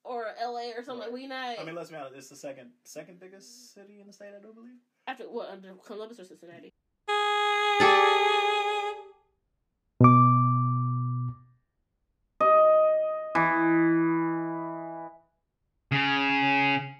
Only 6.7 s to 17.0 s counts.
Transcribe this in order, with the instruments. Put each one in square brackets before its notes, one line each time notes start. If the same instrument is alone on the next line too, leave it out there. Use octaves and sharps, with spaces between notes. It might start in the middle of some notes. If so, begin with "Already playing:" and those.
[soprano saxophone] G#4
[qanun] G4 A4 D5
[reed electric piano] B2 D6
[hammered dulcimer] D#5
E3
[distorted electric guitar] C#3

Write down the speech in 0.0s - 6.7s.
or LA or something, Right. like we not I mean, let's be honest. It's the second second biggest city in the state, I do believe. after what under Columbus or Cincinnati.